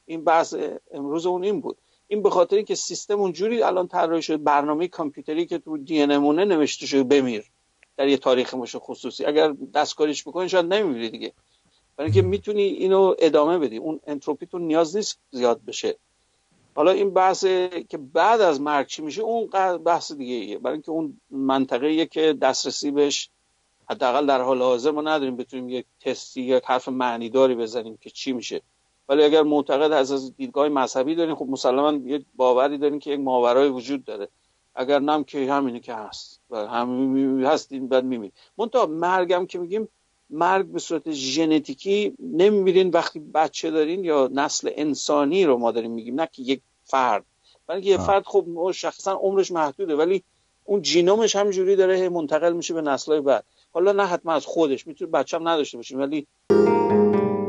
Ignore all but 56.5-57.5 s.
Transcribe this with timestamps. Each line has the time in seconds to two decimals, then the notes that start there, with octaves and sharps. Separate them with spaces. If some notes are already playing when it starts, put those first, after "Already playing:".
Already playing: G#2 F3 G4 A#4
56.66 A#3
56.90 G#2
57.13 G3